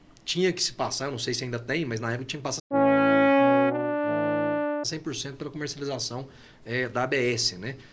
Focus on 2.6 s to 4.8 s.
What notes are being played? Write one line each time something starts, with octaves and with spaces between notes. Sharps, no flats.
A2 E3 C#4
B2
D4
A2 E3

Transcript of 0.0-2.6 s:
tinha que se passar, não sei se ainda tem, mas na época tinha que passar